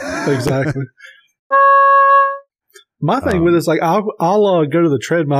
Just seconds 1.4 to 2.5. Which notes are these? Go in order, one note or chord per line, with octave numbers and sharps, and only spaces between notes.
C#5